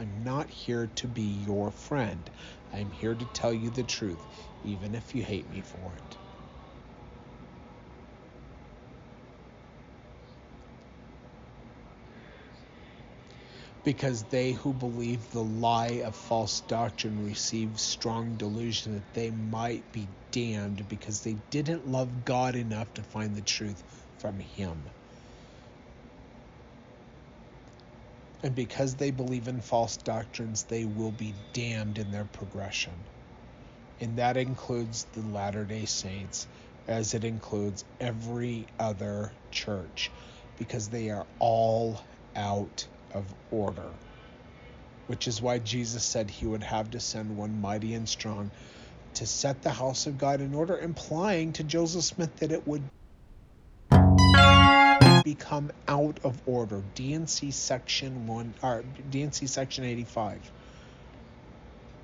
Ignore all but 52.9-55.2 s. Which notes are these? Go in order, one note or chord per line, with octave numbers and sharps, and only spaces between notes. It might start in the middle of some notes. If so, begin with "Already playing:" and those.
C#2 F#2
B5
C#4 F5
C3 F3 G#5